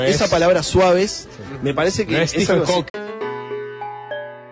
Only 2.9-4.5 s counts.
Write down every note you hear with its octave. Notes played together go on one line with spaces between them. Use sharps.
G#3
A3
B2 B3 G#4
G#4
G#5
D5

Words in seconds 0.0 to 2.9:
No es- esa palabra suaves, me parece que No es Stephen